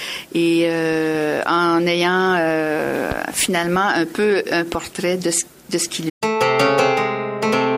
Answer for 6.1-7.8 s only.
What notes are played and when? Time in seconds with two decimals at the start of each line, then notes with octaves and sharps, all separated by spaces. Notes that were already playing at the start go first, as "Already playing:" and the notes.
6.23 A3
6.41 C3 C4
6.59 C#3 C#4
6.78 C3 C4
6.97 G#3
7.42 A3
7.52 C3 C4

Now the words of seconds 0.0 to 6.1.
Et euh, en ayant euh, finalement un peu un portrait de ce de ce qu'ils